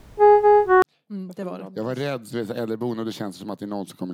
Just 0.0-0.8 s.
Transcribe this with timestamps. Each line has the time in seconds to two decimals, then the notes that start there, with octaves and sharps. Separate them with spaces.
0.20 G#4
0.43 G#4
0.67 F#4